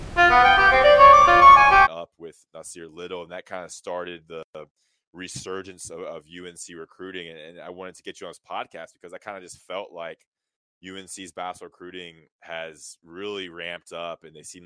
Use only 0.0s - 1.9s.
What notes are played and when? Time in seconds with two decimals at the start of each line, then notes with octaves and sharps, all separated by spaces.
0.18 F4
0.30 B3
0.44 G5
0.58 G4
0.72 C4
0.84 D5
0.99 C#5
1.13 D6
1.27 F4
1.41 C#6
1.56 G#5
1.71 G4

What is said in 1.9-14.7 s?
up with Nassir Little, and that kind of started the resurgence of, of UNC recruiting. And, and, I wanted to get you on this podcast because I kind of just felt like UNC's basketball recruiting has really ramped up, and they seem